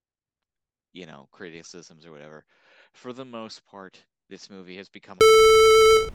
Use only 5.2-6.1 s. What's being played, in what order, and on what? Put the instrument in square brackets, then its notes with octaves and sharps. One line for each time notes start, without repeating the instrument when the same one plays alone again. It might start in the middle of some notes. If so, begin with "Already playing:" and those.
[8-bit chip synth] A4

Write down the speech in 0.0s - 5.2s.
you know, criticisms or whatever, for the most part, this movie has become